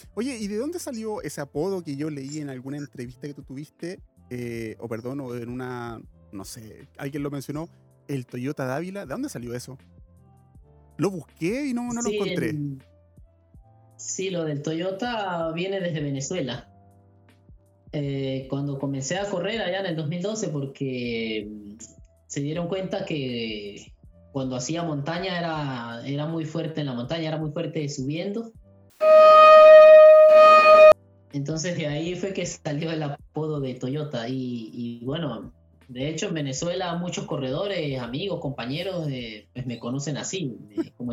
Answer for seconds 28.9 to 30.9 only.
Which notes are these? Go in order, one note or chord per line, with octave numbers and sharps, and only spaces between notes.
D#5
D#5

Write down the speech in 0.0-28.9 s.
Oye, ¿y de dónde salió ese apodo que yo leí en alguna entrevista que tú tuviste? Eh, o perdón, o en una, no sé, alguien lo mencionó, el Toyota Dávila. ¿De dónde salió eso? Lo busqué y no, no lo encontré. sí, lo del Toyota viene desde Venezuela. Eh, cuando comencé a correr allá en el 2012, porque se dieron cuenta que cuando hacía montaña era, era muy fuerte en la montaña, era muy fuerte subiendo.